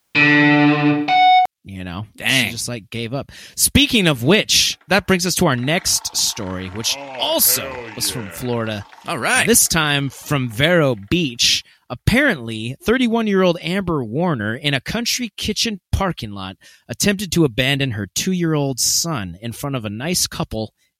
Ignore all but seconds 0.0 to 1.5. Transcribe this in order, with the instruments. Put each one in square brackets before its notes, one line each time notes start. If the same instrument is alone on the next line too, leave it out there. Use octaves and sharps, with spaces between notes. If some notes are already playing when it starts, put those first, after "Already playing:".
[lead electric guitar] D3
F#5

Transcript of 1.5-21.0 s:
you know. Dang. She just like gave up. Speaking of which, that brings us to our next story, which oh, also was from Florida. All right. This time from Vero Beach. Apparently, 31-year-old Amber Warner in a country kitchen parking lot attempted to abandon her 2-year-old son in front of a nice couple